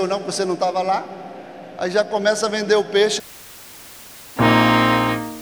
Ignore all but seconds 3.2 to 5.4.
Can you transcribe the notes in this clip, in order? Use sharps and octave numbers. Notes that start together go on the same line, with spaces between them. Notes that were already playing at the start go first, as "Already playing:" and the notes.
A#1 A#2 A#3 C4 D#4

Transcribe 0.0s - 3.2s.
ou não, porque você não estava lá. Aí já começa a vender o peixe.